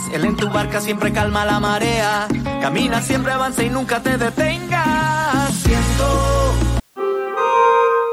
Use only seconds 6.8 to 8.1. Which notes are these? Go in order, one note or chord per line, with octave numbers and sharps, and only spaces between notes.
C4 G4
A#4 C5 D#6